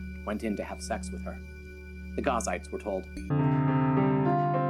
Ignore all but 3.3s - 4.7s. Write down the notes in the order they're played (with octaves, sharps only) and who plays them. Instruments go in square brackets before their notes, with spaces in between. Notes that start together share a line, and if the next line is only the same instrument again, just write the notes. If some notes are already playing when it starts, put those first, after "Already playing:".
Already playing: [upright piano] F2 [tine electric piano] D3
[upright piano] C3
C3
G3
F4
C4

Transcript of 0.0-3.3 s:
went in to have sex with her. The Gazites were told,